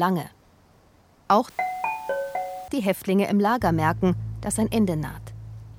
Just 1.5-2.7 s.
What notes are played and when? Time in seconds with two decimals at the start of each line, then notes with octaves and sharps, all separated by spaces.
1.59 F#5
1.84 A5
2.09 C#5
2.35 F#5